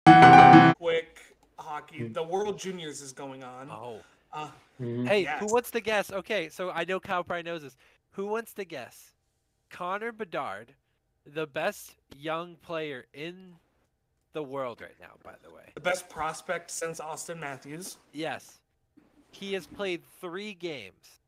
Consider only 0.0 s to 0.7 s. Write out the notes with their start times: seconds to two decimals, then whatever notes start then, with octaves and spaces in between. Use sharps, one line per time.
0.06 E3 F#5
0.22 C3 F#5
0.33 G5
0.38 C3 F#5
0.53 E3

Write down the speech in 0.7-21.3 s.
quick hockey. The World Juniors is going on. Oh, Uh, Mhm. hey, Yes. who wants to guess? Okay, so I know Kyle probably knows this. Who wants to guess? Connor Bedard, the best young player in the world right now, by the way. The best prospect since Auston Matthews. Yes. He has played three games.